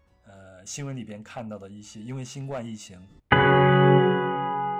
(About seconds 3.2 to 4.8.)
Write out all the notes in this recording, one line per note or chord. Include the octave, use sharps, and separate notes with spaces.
C#3 F#3 C#4 G#4 B4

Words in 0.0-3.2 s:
呃新闻里边看到的一些，因为新冠疫情，